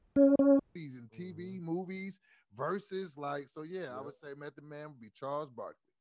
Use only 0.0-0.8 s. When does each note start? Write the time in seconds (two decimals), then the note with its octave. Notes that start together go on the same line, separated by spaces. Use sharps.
0.16 C#4
0.39 C#4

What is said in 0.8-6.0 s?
He's in TV, movies, verses. Like, so yeah, I would say Method Man would be Charles Barkley.